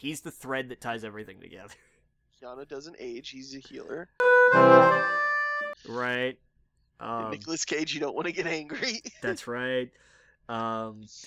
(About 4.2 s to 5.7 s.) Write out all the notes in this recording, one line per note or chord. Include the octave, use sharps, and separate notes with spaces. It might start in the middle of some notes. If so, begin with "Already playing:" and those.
Already playing: B4
C3 E3 G3 C4 C5
C5
C5
D5